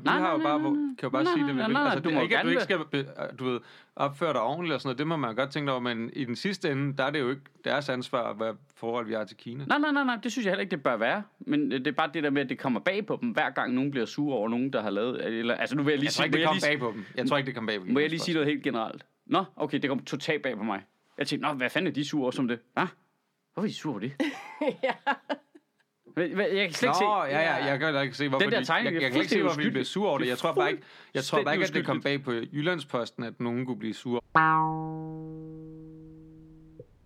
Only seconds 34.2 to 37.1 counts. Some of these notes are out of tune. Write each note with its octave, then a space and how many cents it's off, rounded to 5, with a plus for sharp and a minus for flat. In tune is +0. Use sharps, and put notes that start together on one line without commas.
D#3 +30